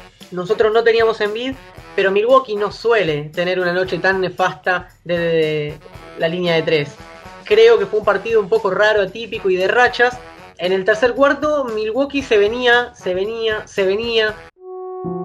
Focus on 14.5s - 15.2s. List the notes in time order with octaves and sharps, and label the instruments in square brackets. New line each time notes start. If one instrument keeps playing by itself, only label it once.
[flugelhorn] F#4
[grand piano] F3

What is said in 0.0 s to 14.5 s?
Nosotros no teníamos envid, pero Milwaukee no suele tener una noche tan nefasta desde la línea de tres. Creo que fue un partido un poco raro, atípico y de rachas. En el tercer cuarto, Milwaukee se venía, se venía, se venía.